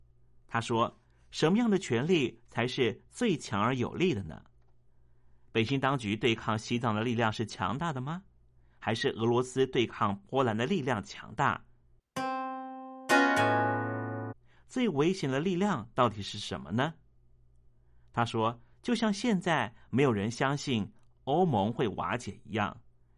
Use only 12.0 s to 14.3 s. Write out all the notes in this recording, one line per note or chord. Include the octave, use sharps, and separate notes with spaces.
C4
B3 C#4 F4 F#4 D#5 G#5
A2 G#5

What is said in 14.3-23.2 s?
最危险的力量到底是什么呢？”他说：“就像现在没有人相信欧盟会瓦解一样。”